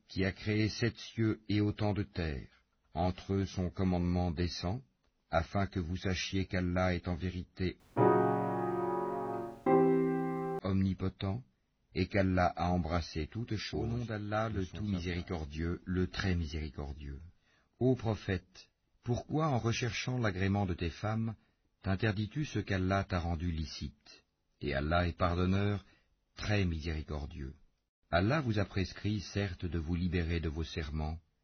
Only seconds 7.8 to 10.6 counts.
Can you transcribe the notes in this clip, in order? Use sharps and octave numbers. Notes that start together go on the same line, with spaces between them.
A#2 C#3 F#3 D#4 F#4
E3 C4 G4 C5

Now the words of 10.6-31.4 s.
omnipotent, et qu'Allah a embrassé toutes choses. Au nom d'Allah, le tout miséricordieux, le très miséricordieux. Ô prophète, pourquoi en recherchant l'agrément de tes femmes, t'interdis-tu ce qu'Allah t'a rendu licite? Et Allah est pardonneur, très miséricordieux. Allah vous a prescrit, certes, de vous libérer de vos serments,